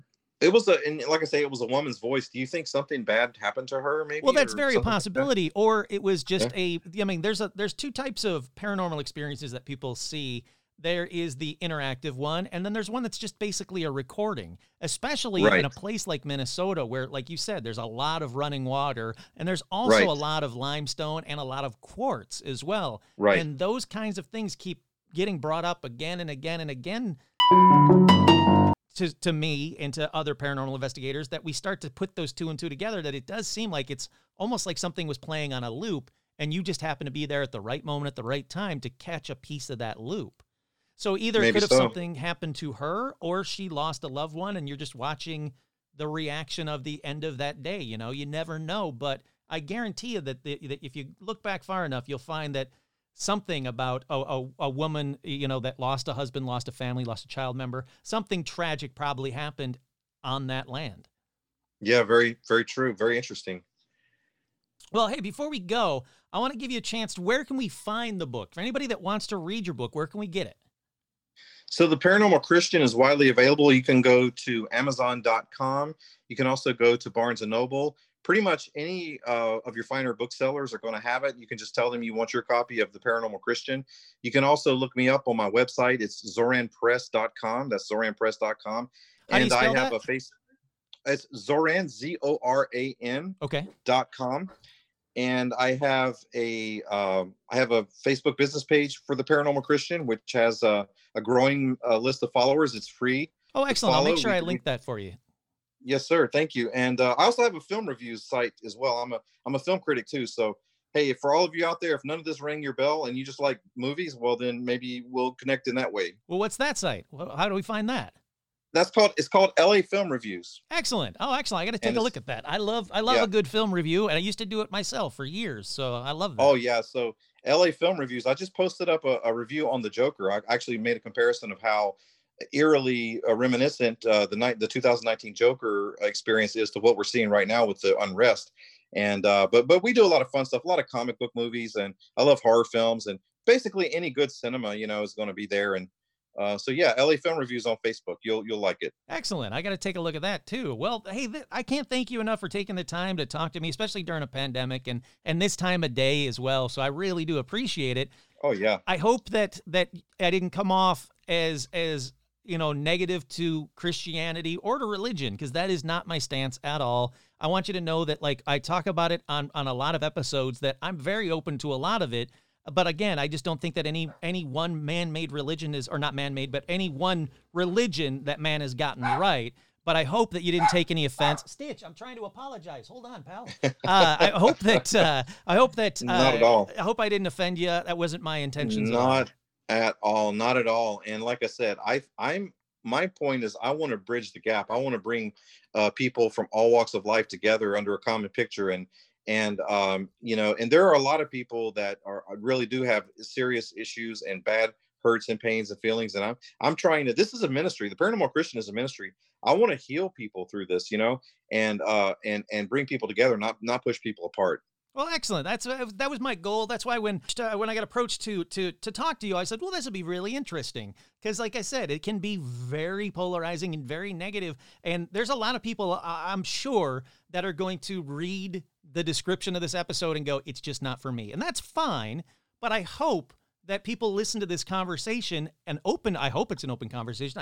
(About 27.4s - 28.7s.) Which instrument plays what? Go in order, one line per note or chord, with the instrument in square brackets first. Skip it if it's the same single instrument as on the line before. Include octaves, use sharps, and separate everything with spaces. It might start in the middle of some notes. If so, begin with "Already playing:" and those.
Already playing: [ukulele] B5
[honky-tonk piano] F#3
D3
F#3
[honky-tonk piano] G1 [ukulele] B5
[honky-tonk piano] E3 [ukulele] A#5
[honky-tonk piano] G1